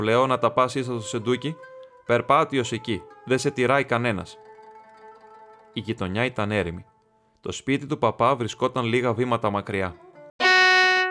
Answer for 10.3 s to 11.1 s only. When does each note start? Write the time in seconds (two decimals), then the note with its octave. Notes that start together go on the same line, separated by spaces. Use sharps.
10.40 F#4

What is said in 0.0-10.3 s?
λέω να τα πας ίσα στο σεντούκι. Περπάτιος εκεί, δεν σε τυράει κανένας. Η γειτονιά ήταν έρημη. Το σπίτι του παπά βρισκόταν λίγα βήματα μακριά.